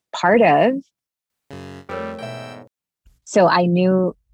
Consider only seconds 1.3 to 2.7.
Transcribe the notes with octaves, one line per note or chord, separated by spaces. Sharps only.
F#2 C#3
F2 G3 A3 G4 G#4 A#4 C#5
E2 G#2 B2 E5 G5 E6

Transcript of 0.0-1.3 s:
part of.